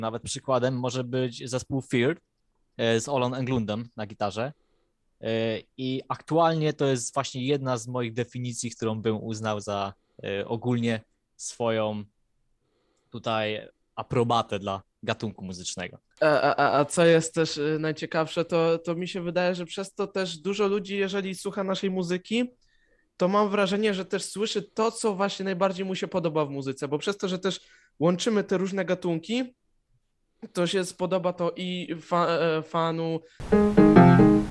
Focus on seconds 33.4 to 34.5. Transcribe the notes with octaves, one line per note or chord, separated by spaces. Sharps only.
G#3
D#3 G#3
C3 F3
D#3 G#3